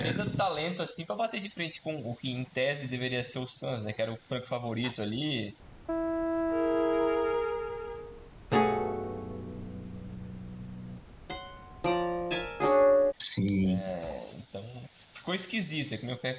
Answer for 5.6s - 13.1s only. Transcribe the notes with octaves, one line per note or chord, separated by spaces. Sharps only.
E4
G#4 A#4
B1 G2 A3 F#4 G#4 G#5
F#5 C6
F3 D5 A#5
A#4 E5 G#5 A5
C#4 D4 F#4 G#4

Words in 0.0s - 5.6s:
tem tanto talento, assim, pra bater de frente com o que, em tese, deveria ser o Suns, né? Que era o franco favorito ali.